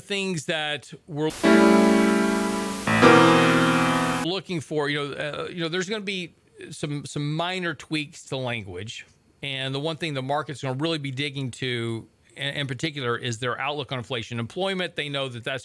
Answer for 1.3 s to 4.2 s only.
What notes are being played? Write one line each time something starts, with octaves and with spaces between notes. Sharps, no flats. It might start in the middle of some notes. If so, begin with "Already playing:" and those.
G3 A3 C#4 E4
A1
B2 E3 C4 A#4 D6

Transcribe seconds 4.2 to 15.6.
looking for. You know, uh, you know, there's going to be some some minor tweaks to language, and the one thing the market's going to really be digging to, in, particular, is their outlook on inflation, employment. They know that that's